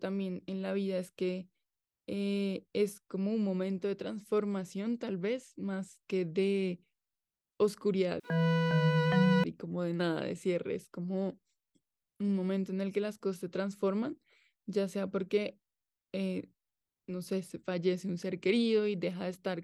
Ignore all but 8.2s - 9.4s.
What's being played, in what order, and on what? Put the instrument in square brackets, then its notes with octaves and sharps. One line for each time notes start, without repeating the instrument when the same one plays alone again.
[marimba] E3 [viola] B4
[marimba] D#3
F#3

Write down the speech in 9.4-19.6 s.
y como de nada, de cierre, es como un momento en el que las cosas se transforman, ya sea porque, eh, no sé, se fallece un ser querido y deja de estar